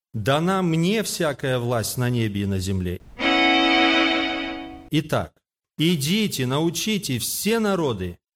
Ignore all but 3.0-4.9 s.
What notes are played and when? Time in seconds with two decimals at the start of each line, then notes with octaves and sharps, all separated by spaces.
3.19 B3 C#4 E4 D#5 F#5